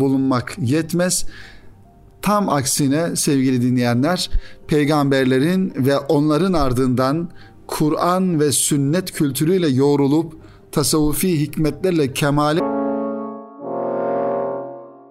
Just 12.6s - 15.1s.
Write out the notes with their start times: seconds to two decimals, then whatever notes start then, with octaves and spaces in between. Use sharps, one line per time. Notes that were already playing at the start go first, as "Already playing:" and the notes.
Already playing: C#3 A3 C#4
13.61 C3 F3 A#3 C#4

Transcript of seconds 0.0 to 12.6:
bulunmak yetmez. Tam aksine sevgili dinleyenler, peygamberlerin ve onların ardından Kur'an ve sünnet kültürüyle yoğrulup tasavvufi hikmetlerle kemale